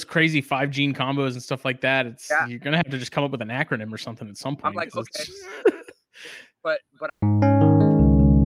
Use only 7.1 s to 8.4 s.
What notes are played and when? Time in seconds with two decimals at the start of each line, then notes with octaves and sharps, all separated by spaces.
7.22 G#2
7.42 C#4
7.61 D#3
7.81 G#3
7.99 C#2
8.19 C#2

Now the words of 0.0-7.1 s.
crazy five gene combos and stuff like that, it's Yeah. you're gonna have to just come up with an acronym or something at some point. I'm like, it's- but but